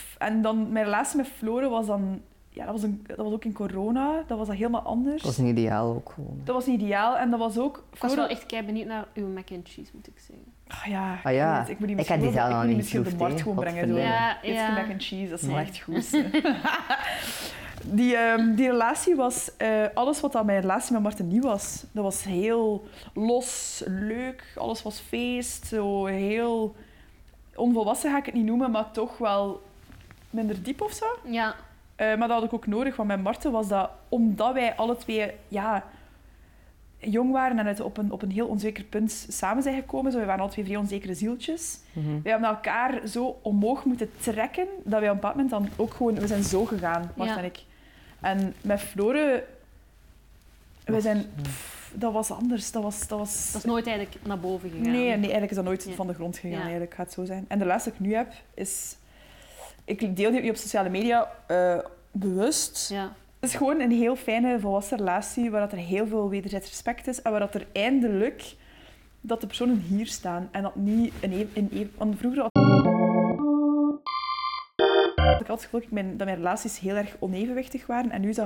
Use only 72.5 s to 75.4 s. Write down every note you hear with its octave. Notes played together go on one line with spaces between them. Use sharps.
B2 D3 G3 C#4 C#6 F6
F3 A3 C#5
D4
C6 D6
F4 G4 A#4 D#5 G6 A6
D#2 C5 D5 F5 F#5 G6